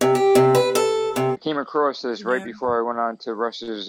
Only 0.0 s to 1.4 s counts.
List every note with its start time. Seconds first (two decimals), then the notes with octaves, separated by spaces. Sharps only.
0.01 C3
0.15 G4
0.35 C3
0.55 B4
0.75 A4
1.16 C3